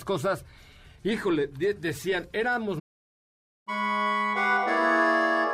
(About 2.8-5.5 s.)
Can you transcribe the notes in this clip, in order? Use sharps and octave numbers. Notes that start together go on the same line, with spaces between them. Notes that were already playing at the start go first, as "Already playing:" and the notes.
G#3 B5 C#6
G4 B4 F5 F#5
A#3 E4 G#4 C#5 D5